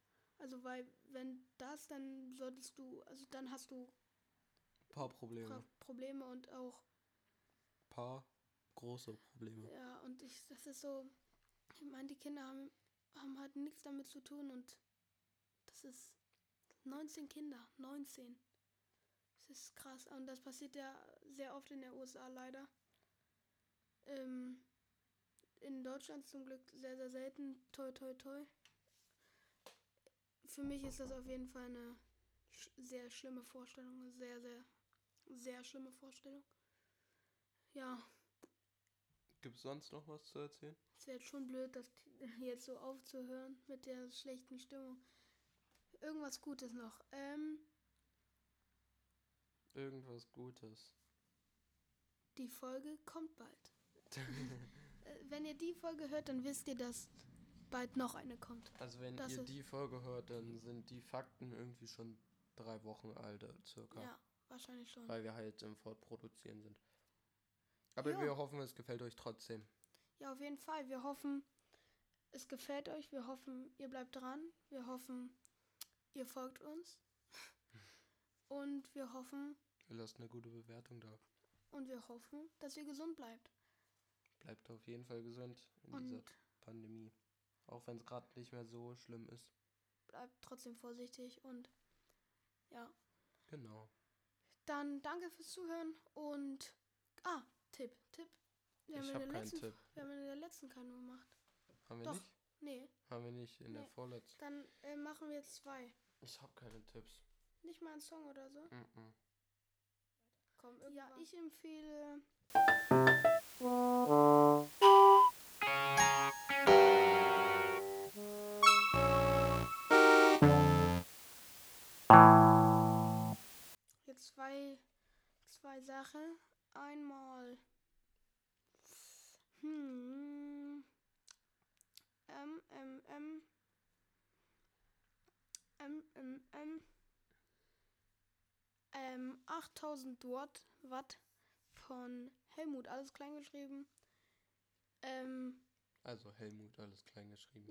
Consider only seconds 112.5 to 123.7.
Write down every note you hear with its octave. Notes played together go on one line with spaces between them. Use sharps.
G5
A6
C3
A6
E5
B3
D3
G4 B5
G#4 C#5
G#5 A#5
C#4
G2 F#4 A#4
G#3
C#6 E6
A#1 C#4
D#4 F#4 G4 A#4
F2 D3 A4
A2 E3